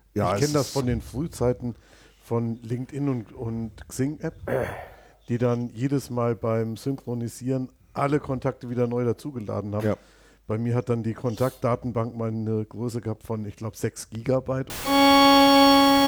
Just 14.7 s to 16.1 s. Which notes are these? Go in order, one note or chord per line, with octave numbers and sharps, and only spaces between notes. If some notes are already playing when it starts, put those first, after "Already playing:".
C#4 C#6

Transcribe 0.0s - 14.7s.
Ja, ich kenne das von den Frühzeiten von LinkedIn und, und Xing-App, die dann jedes Mal beim Synchronisieren alle Kontakte wieder neu dazugeladen haben. Ja. Bei mir hat dann die Kontaktdatenbank mal eine Größe gehabt von, ich glaube, 6 Gigabyte